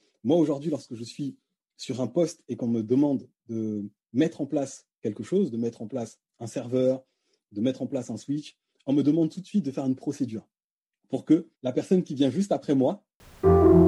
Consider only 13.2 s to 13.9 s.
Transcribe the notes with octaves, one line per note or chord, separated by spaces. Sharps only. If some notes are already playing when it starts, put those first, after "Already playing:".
F2 F4 G4
E4 F#4
F3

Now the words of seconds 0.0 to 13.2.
Moi, aujourd'hui, lorsque je suis sur un poste et qu'on me demande de mettre en place quelque chose, de mettre en place un serveur, de mettre en place un switch, on me demande tout de suite de faire une procédure pour que la personne qui vient juste après moi,